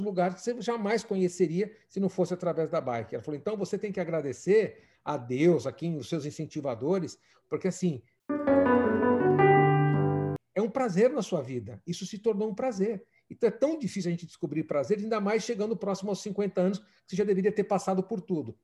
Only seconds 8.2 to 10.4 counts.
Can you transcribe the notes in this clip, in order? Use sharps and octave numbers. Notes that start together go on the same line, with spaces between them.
D4
F#2 C#4
B3
G2 A3
B3
D3 F#4
G4
D3
G2